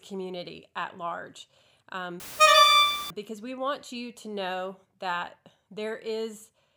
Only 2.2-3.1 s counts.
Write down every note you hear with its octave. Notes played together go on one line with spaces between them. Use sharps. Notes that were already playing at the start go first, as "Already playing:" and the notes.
D#5
D5
D6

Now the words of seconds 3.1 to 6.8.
because we want you to know that there is